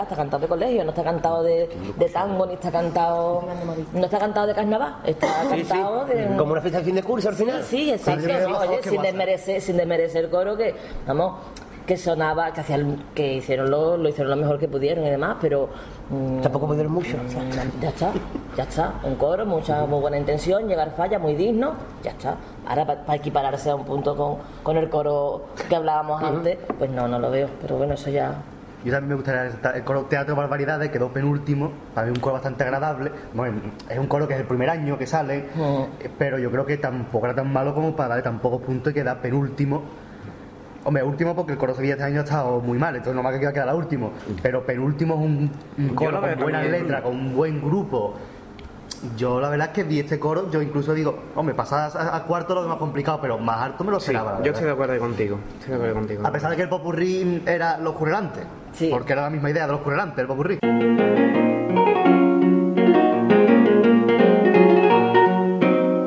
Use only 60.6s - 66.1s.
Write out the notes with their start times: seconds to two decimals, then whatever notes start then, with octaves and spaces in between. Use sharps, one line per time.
60.63 A#2 A#3
60.81 A#3
60.98 A#2 G#3 C4
61.16 A#3 C#4
61.34 A#2 C4 D#4
61.69 F#3
61.76 A#4
61.86 G#4
61.95 F#4
62.05 F#3 C#4 F4
62.42 F#3
62.77 F#3 A#3
62.86 F4
62.94 D#4 F#4
63.12 A#2
63.30 G#3 C4
63.47 A#2 A#3 C#4
63.66 G#3
63.83 A#2 A#3
64.09 A#3
64.19 F#3 G#3 C4
64.45 F#4
64.54 F#3 F4 G#4
64.70 F4
64.76 F#4
64.83 G#4
64.90 A#2 F#4 A#4
65.14 F#4 A#4
65.26 F#3
65.61 F#3 C4 D#4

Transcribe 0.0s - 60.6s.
Está cantado de colegio, no está cantado de, de tango, ni está cantado. No está cantado de carnaval, está Sí, sí. cantado de. Como una fiesta de fin de curso al final. Sí, exacto. Sí, sí, sí, sí, oye, sin desmerecer, sin desmerecer el coro que, vamos, que sonaba, que hacían, que hicieron lo, lo hicieron lo mejor que pudieron y demás, pero mm, Tampoco pudieron mucho. Mm, Ya está, ya está. Un coro, mucha muy buena intención, llegar falla, muy digno, ya está. Ahora para equipararse a un punto con, con el coro que hablábamos antes, pues no, no lo veo. Pero bueno, eso ya. Yo también me gustaría el coro Teatro Barbaridades, quedó penúltimo, para mí un coro bastante agradable. Bueno, es un coro que es el primer año que sale, eh, pero yo creo que tampoco era tan malo como para darle tan pocos puntos y quedar penúltimo. Hombre, último porque el coro Sevilla este año ha estado muy mal, entonces no más que queda quedar último. Pero penúltimo es un, coro con buenas letras, con un buen grupo. Yo la verdad es que vi este coro, yo incluso digo, hombre, pasar a, a cuarto lo más complicado, pero más alto me lo Sí, esperaba. la yo estoy de acuerdo contigo. Estoy de acuerdo contigo. A pesar de que el popurrí era los currelantes, Sí. porque era la misma idea de los currelantes, el popurrí.